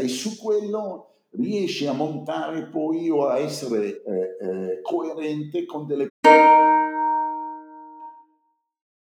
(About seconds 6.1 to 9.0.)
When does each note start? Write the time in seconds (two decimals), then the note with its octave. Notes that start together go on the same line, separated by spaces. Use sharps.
6.24 D#4 A#4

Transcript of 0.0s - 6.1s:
E su quello riesci a montare poi o a essere eh, eh, coerente con delle